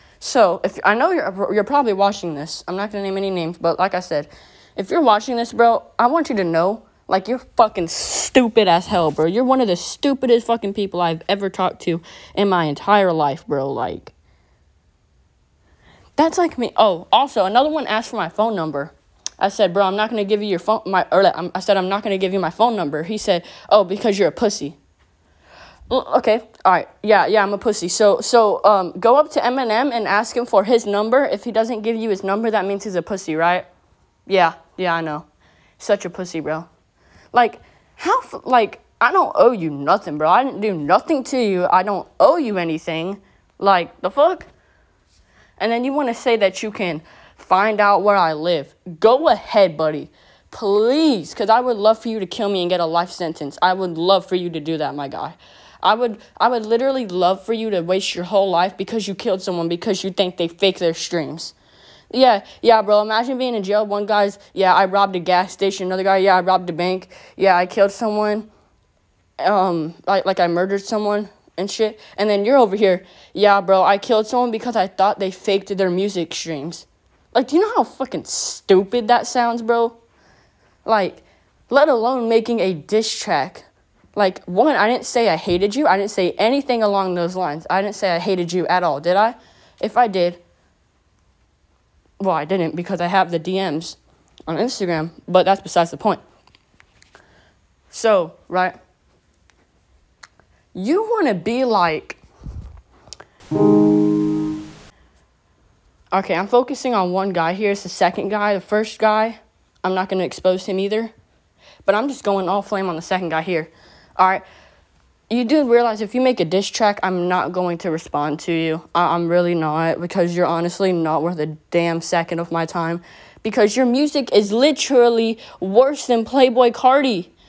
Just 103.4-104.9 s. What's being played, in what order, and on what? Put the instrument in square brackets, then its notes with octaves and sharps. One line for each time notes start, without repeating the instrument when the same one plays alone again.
[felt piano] D#3 G#3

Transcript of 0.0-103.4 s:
So, if I know you're you're probably watching this. I'm not going to name any names, but like I said, if you're watching this, bro, I want you to know like you're fucking stupid as hell, bro. You're one of the stupidest fucking people I've ever talked to in my entire life, bro. Like that's like me. Oh, also another one asked for my phone number. I said, bro, I'm not gonna give you your phone. My or I said I'm not gonna give you my phone number. He said, oh, because you're a pussy. Okay, all right, yeah, yeah, I'm a pussy. So, so, um, go up to Eminem and ask him for his number. If he doesn't give you his number, that means he's a pussy, right? Yeah, yeah, I know. Such a pussy, bro. Like, how? Like, I don't owe you nothing, bro. I didn't do nothing to you. I don't owe you anything. Like, the fuck? And then you want to say that you can find out where I live, go ahead, buddy. Please, because I would love for you to kill me and get a life sentence. I would love for you to do that, my guy. I would I would literally love for you to waste your whole life because you killed someone because you think they fake their streams. Yeah, yeah, bro. Imagine being in jail. One guy's, yeah, I robbed a gas station. Another guy, yeah, I robbed a bank. Yeah, I killed someone. Um, like like I murdered someone and shit. And then you're over here, yeah, bro, I killed someone because I thought they faked their music streams. Like, do you know how fucking stupid that sounds, bro? Like, let alone making a diss track. Like, one, I didn't say I hated you. I didn't say anything along those lines. I didn't say I hated you at all, did I? If I did, well, I didn't because I have the DMs on Instagram, but that's besides the point. So, right? You want to be like